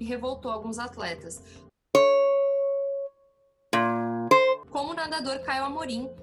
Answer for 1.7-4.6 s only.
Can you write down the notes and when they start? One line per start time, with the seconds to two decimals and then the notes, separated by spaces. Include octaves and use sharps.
1.95 C#5
3.73 A#2
4.31 C5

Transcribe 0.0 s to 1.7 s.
revoltou alguns atletas,